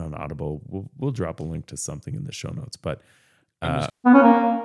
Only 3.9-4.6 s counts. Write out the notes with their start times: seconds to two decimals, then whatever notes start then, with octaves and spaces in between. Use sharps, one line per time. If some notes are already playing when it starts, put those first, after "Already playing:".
4.06 B3
4.14 C#4
4.22 A#3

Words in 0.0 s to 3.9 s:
on Audible. We'll we'll drop a link to something in the show notes, but uh,